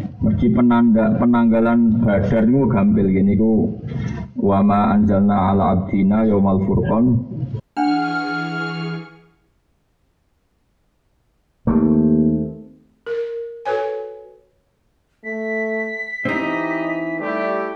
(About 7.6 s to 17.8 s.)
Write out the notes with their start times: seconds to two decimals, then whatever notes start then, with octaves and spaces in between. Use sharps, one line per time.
7.77 E3 D4 G#4 F#5 C#6 F6
11.67 D#2 A3 A#3 C4
13.07 A#4
13.65 F#4 A4 B4 C#5 G#5
15.24 A3 B6
16.25 E3 C4 D#4 G4 D#5
17.21 G3 A3 E4 G4